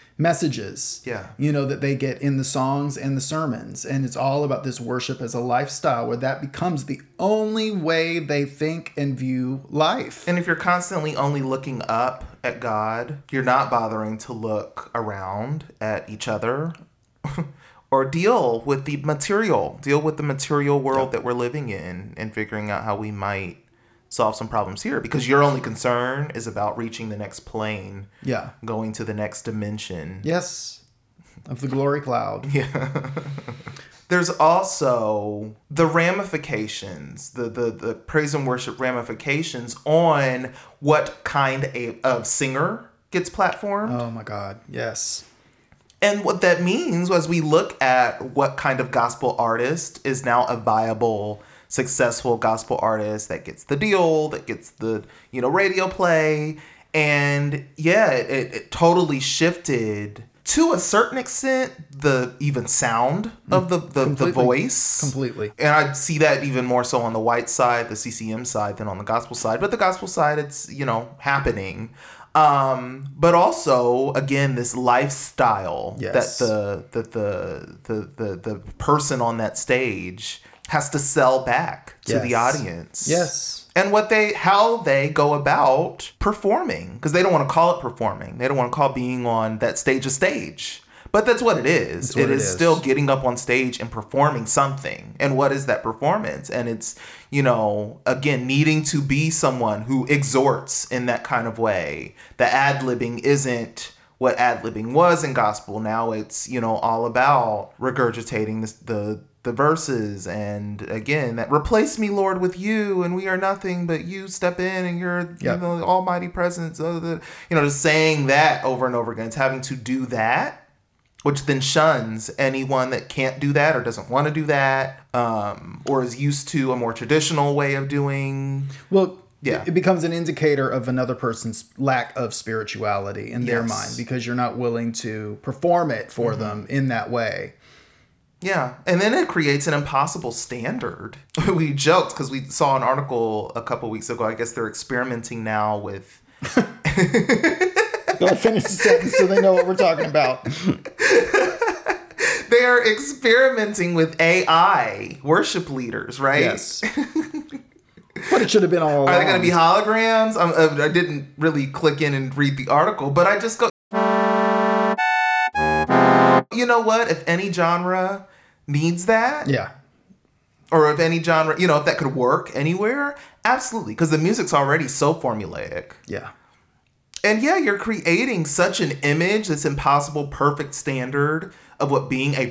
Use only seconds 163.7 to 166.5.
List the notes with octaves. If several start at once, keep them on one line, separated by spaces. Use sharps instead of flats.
G3 A3
F#5 A5
D#2 G#5
C3 F3 G#3 B3 C4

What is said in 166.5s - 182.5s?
you know what? If any genre needs that, Yeah. Or if any genre, you know, if that could work anywhere, absolutely, because the music's already so formulaic. Yeah. And yeah, you're creating such an image, this impossible perfect standard of what being a